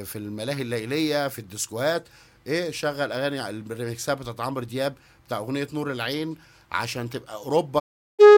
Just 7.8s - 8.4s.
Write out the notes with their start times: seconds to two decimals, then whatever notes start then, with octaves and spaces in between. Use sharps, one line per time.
8.19 G#4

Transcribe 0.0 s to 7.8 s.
في الملاهي الليلية في الديسكوهات. إيه شغل أغاني الريميكسات بتاعت عمرو دياب. بتاع أغنية نور العين عشان تبقى أوروبا